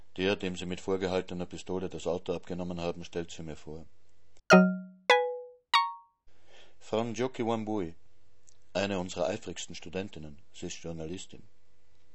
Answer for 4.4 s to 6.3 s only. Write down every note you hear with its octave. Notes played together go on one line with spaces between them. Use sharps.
F#3 D#5 F6
B4 G#5
A#5 C#6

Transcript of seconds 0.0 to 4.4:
der, dem sie mit vorgehaltener Pistole das Auto abgenommen haben, stellt sie mir vor.